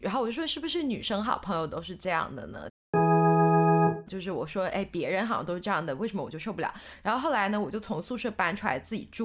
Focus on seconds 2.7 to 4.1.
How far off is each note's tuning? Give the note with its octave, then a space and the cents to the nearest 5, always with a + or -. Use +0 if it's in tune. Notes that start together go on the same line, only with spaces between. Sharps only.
E3 +0 G#4 +0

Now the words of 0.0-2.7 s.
然后我就说，是不是女生好朋友都是这样的呢？